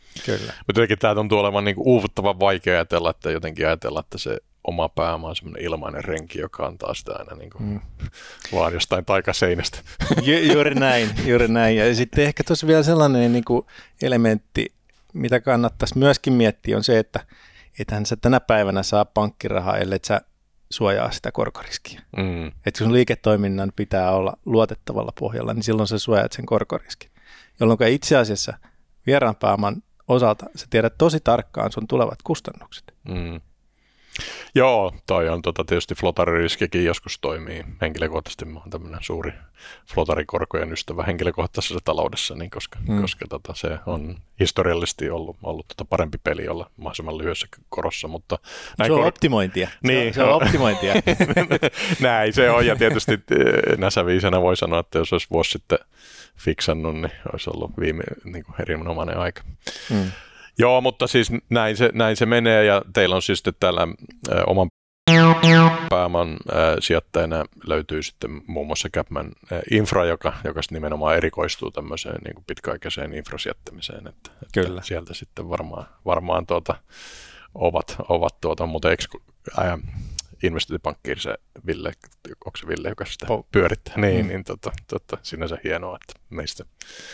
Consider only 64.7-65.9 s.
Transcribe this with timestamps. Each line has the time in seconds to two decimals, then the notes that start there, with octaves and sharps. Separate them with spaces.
65.08 E3
65.43 E3